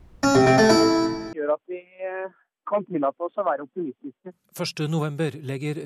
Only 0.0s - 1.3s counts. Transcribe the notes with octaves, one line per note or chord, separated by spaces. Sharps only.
C#4
C3
C3
A3
E4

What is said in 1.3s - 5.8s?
gjør at vi uh, kan tillate oss å være optimistiske. 1.11 legger